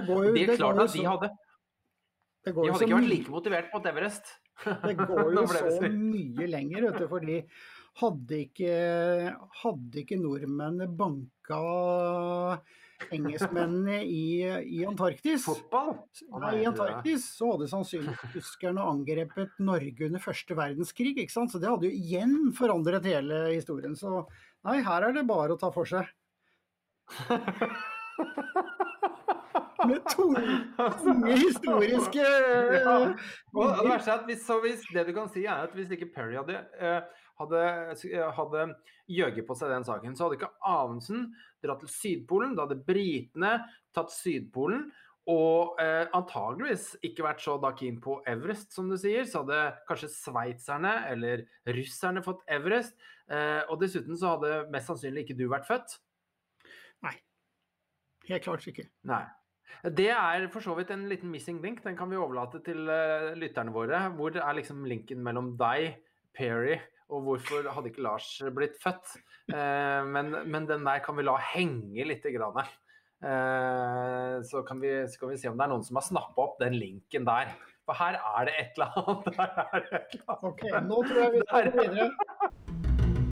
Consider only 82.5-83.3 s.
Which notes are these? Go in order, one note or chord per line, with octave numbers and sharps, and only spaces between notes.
E3
B1 E3
A#2 F3
B1 B2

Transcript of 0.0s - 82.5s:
det går det er klart at de hadde, de hadde ikke vært like motivert på Everest. Det går jo så mye lenger, vet du, fordi hadde ikke, hadde ikke nordmennene banka engelskmennene i, i Antarktis Fotball? Nei, I Antarktis så hadde sannsynligvis tyskerne angrepet Norge under første verdenskrig, ikke sant? så det hadde jo igjen forandret hele historien. Så nei, her er det bare å ta for seg. Med tunge, tunge historiske Ja. Og det verste er at hvis, så hvis, det du kan si er at hvis ikke Perry hadde, eh, hadde, eh, hadde gjøget på seg den saken, så hadde ikke Amundsen dratt til Sydpolen. Da hadde britene tatt Sydpolen. og eh, antageligvis ikke vært så da keen på Everest, som du sier, så hadde kanskje sveitserne eller russerne fått Everest. Eh, og dessuten så hadde mest sannsynlig ikke du vært født. Nei. Helt klart ikke. Nei. Det er for så vidt en liten missing link. Den kan vi overlate til uh, lytterne våre. Hvor er liksom linken mellom deg, Perry, og hvorfor hadde ikke Lars blitt født? Uh, men, men, den der kan vi la henge litt. grann. Uh, så, kan vi, så, kan vi, se om det er noen som har snappa opp den linken der. For her er det et eller annet. Der er det et eller annet. Ok, nå tror jeg vi tar gå videre.